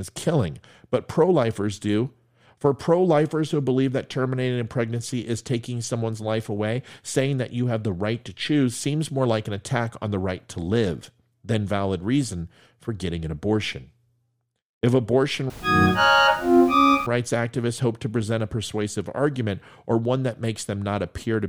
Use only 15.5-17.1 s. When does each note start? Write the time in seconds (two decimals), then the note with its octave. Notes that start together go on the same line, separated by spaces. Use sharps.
15.63 F#2 A2 D#3 F#4 D#6 G#6
15.96 C#5 D#5 G#5 A#5 F6 F#6
16.41 C4 F4
16.69 C#4 D6 D#6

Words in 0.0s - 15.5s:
as killing, but pro lifers do. For pro lifers who believe that terminating a pregnancy is taking someone's life away, saying that you have the right to choose seems more like an attack on the right to live than valid reason for getting an abortion. If abortion